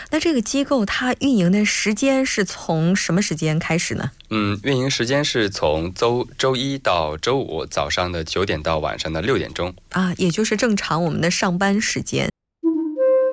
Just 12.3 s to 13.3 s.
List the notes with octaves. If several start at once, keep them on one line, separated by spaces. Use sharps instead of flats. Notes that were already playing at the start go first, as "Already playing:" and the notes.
E4
D#4
C5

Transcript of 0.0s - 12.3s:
那这个机构它运营的时间是从什么时间开始呢？嗯，运营时间是从周周一到周五早上的九点到晚上的六点钟啊，也就是正常我们的上班时间。